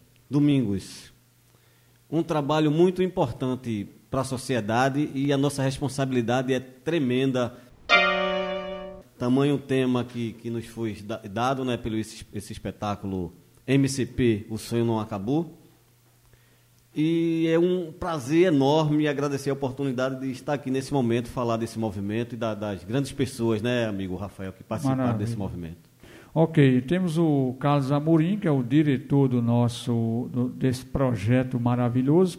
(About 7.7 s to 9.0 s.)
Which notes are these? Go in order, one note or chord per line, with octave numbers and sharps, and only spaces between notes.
F#3 D5 D#5 F5 D6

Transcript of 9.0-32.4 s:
Tamanho tema que, que nos foi dado né, pelo esse, esse espetáculo MCP, o sonho não acabou. E é um prazer enorme agradecer a oportunidade de estar aqui nesse momento, falar desse movimento e da, das grandes pessoas, né, amigo Rafael, que participaram Maravilha. desse movimento. Ok, temos o Carlos Amorim, que é o diretor do nosso do, desse projeto maravilhoso,